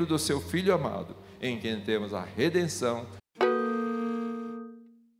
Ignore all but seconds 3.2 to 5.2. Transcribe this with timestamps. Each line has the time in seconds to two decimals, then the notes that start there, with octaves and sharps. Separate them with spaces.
3.41 A#3 F#4 A4 B4 D#6 G6